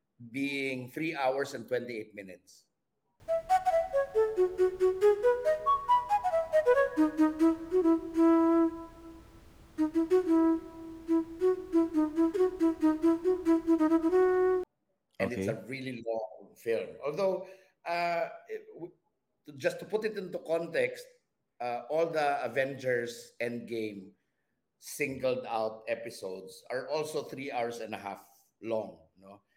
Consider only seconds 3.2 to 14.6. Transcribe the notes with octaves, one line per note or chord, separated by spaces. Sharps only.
E5
F#5
F#5
E5
C#5
A4
F#4
F#4
F#4
G#4
B4
D#5
C#6
B5
G#5
F#5
E5
D#5
B4
C#5
D#4
D#4
E4
F#4
E4
E4
D#4
E4
F#4
E4
E4
F#4
E4
D#4
E4
G#4
F#4
E4
D#4
E4
F#4
E4
E4
D#4
E4
E4
F#4